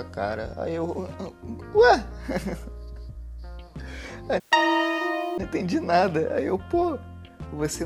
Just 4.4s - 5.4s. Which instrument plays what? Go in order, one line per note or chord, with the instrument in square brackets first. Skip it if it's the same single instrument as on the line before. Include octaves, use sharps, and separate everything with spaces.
[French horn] E4 [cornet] D#5 [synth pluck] A#5
[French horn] F4